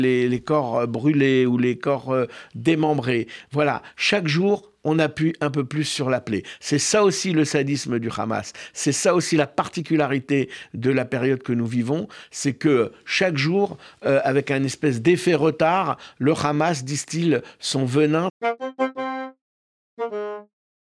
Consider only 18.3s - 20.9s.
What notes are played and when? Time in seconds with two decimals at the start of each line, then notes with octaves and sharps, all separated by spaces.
18.43 A#3
18.61 C4
18.79 C4
18.97 C4
19.99 A#3
20.11 G#3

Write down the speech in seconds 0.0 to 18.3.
les, corps brûlés ou les corps euh, démembrés. Voilà, chaque jour, on appuie un peu plus sur la plaie. C'est ça aussi le sadisme du Hamas. C'est ça aussi la particularité de la période que nous vivons. C'est que chaque jour, euh, avec un espèce d'effet retard, le Hamas distille son venin,